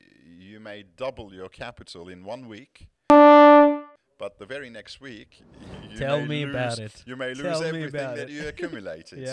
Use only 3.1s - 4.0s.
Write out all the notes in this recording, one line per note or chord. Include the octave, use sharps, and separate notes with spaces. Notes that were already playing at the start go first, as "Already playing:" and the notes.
Already playing: D4